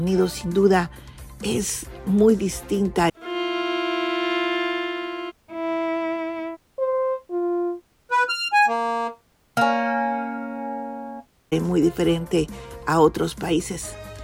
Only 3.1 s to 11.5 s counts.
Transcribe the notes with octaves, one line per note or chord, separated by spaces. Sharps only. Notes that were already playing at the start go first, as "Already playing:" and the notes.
E4 F4
E4
C5
F4
B4
F6
G#5
A#3
A#3 C#4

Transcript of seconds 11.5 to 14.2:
y muy diferente a otros países.